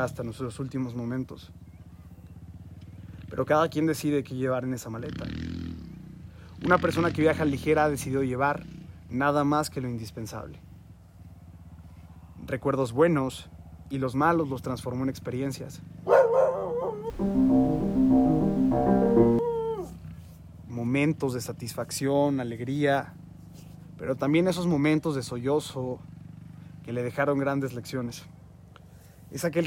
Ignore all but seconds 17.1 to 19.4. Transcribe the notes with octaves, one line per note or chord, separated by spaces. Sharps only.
G3
C3
C2
D#3
G3
C3
C2
D#3
G3
C3
C2
G3
A#3
A#2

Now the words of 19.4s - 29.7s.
Momentos de satisfacción, alegría, pero también esos momentos de sollozo, que le dejaron grandes lecciones. Es aquel